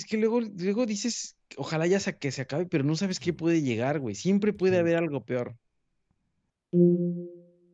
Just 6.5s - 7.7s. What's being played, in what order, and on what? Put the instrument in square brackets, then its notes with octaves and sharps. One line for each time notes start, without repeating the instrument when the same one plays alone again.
[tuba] F3